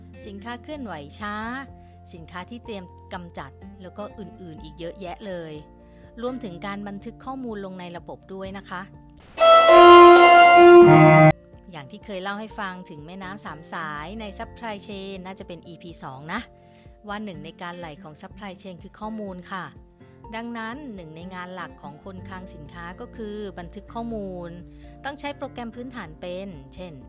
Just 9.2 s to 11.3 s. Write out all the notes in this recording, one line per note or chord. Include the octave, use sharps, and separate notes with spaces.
E5
F4
F5
F4
D#3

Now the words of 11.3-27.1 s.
อย่างที่เคยเล่าให้ฟังถึงแม่น้ำสามสายในซัพพลายเชนน่าจะเป็น EP 2 นะ ว่าหนึ่งในการไหลของซัพพลายเชนคือข้อมูลค่ะดังนั้นหนึ่งในงานหลักของคนคลังสินค้าก็คือบันทึกข้อมูลต้องใช้โปรแกรมพื้นฐานเป็น เช่น